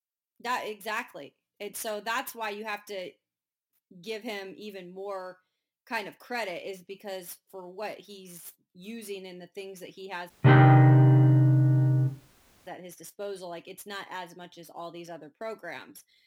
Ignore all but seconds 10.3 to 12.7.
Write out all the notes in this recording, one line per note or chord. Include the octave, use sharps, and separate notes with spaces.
C3 D#3 D4 D#4 G4 G5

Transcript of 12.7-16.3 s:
at his disposal, like it's not as much as all these other programs.